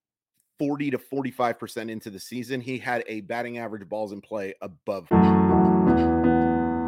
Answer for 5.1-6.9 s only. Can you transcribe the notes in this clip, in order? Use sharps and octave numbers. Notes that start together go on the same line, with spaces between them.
F#2 E3 A3 F#4
F#2 E3 A3 F#4
E2 E3 B3
E3 B3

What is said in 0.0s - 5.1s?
40 to 45% into the season, he had a batting average balls in play above